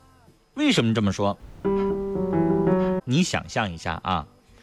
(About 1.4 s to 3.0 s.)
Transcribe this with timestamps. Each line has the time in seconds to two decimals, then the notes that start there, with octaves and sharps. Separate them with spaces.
1.65 G3
1.90 G3
2.15 F#3
2.33 E3
2.50 G3
2.67 F#3